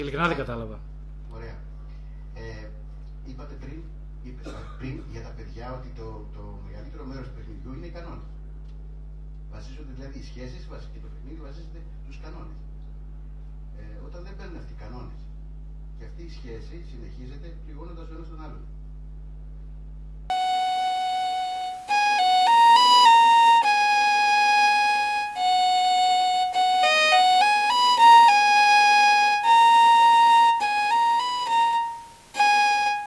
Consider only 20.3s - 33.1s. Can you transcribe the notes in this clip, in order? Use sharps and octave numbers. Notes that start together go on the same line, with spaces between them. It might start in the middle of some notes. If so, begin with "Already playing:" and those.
Already playing: F#5
G#5
F#5
A#5
B5
A#5
G#5
F#5
F#5
D#5
F#5
G#5
B5
A#5
G#5
A#5
G#5
A#5
B5
A#5
G#5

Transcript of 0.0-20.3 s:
Ειλικρινά δεν κατάλαβα. Ωραία. Ε, είπατε πριν, είπες πριν για τα παιδιά ότι το, το μεγαλύτερο μέρος του παιχνιδιού είναι οι κανόνες. Βασίζονται δηλαδή οι σχέσεις και το παιχνίδι βασίζεται στου κανόνες ε, όταν δεν παίρνουν αυτοί οι κανόνες. Και αυτή η σχέση συνεχίζεται πληγώνοντας ο ένας τον άλλον.